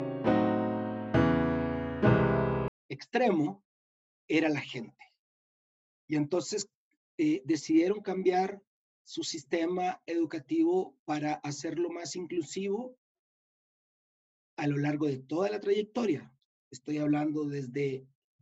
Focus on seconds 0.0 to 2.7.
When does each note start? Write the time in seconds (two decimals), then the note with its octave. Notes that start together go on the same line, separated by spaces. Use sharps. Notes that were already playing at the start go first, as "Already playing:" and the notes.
Already playing: C3 D#3 F#3 C#4
0.24 A2 F#3 C4 D#4 F#4
1.14 E2 C#3 E3
2.02 C2 C3 E3 G#3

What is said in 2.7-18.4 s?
extremo era la gente. Y entonces eh, decidieron cambiar su sistema educativo para hacerlo más inclusivo a lo largo de toda la trayectoria. Estoy hablando desde